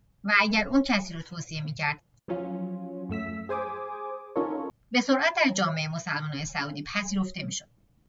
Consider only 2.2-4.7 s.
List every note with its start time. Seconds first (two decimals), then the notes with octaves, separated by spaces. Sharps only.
2.28 F3 F#3 C#4 F4
3.09 F#2 A3 E6 B6
3.49 G#4 C5 G#5 D6 D#6
4.36 C#4 D#4 F4 A4 A#4 C#5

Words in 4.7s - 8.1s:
به سرعت در جامعه مسلمانان سعودی پذیرفته می‌شد.